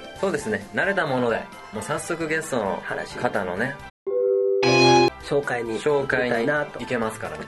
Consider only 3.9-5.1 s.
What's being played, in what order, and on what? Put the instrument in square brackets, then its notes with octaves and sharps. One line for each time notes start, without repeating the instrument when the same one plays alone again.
[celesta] G4 B4
[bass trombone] C3 [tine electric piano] F4 D5 [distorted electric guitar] G#5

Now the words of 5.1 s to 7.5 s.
紹介に紹介に行けますからね。